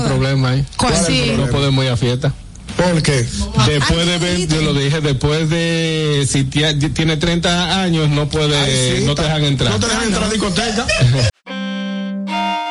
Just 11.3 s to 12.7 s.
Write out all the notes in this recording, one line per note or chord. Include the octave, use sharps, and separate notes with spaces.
G3 C4
D#4 F5